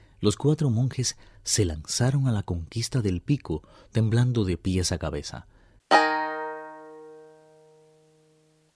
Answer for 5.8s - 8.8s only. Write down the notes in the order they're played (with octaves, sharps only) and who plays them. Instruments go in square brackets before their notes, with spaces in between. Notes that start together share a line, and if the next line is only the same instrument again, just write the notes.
[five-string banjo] D#3 D#4 A#4 G#5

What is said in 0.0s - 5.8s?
los cuatro monjes se lanzaron a la conquista del pico, temblando de pies a cabeza.